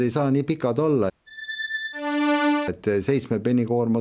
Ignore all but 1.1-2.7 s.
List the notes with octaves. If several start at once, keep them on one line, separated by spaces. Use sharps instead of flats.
A6
D4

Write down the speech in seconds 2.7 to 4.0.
et seitsme penikoorma